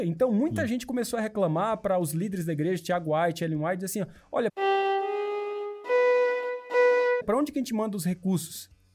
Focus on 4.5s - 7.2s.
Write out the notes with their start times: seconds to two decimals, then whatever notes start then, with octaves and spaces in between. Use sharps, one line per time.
4.59 G4
5.01 G#4
5.87 B4
6.72 B4